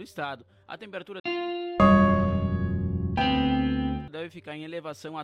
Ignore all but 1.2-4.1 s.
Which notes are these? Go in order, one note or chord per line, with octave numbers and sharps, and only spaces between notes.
F4
E1 F#2 G3 C#5
D2 B3 C4 G5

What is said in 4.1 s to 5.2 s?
deve ficar em elevação à